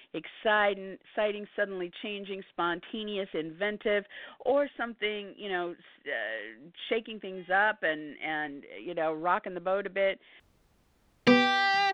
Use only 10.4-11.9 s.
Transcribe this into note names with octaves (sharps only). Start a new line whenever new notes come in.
B3 G4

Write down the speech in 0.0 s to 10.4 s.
exciting, exciting suddenly changing, spontaneous, inventive, or something, you know, uh, shaking things up up and and you know rocking the boat a bit